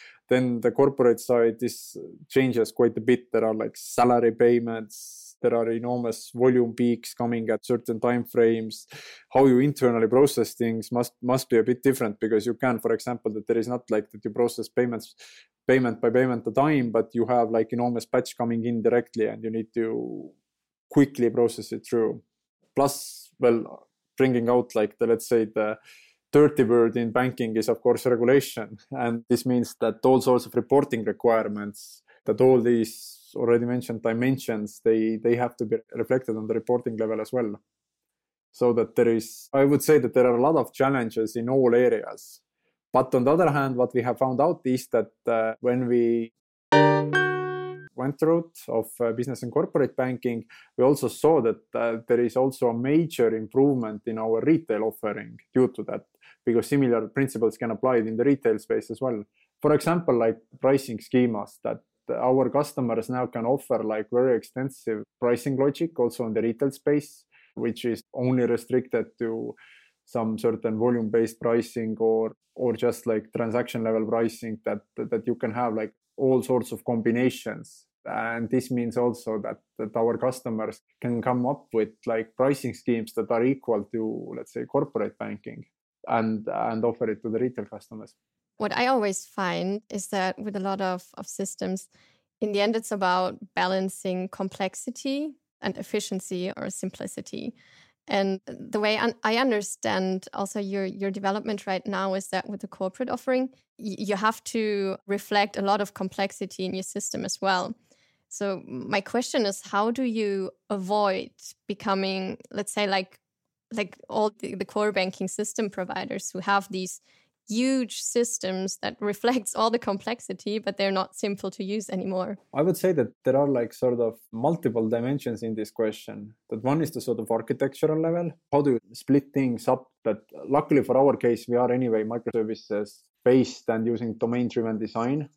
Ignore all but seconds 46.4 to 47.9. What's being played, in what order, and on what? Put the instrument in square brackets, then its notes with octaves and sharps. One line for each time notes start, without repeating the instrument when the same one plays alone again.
[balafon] D3 D4 A#4 [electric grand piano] G4 D5 A#5
[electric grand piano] F#4 G6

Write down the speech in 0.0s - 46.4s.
then the corporate side is changes quite a bit. There are like salary payments. There are enormous volume peaks coming at certain time frames. How you internally process things must must be a bit different because you can, for example, that there is not like that you process payments payment by payment a time, but you have like enormous batch coming in directly and you need to quickly process it through. Plus, well, bringing out like the, let's say the dirty word in banking is of course regulation. And this means that all sorts of reporting requirements, that all these already mentioned dimensions, they, they have to be reflected on the reporting level as well. So that there is, I would say that there are a lot of challenges in all areas But on the other hand, what we have found out is that uh, when we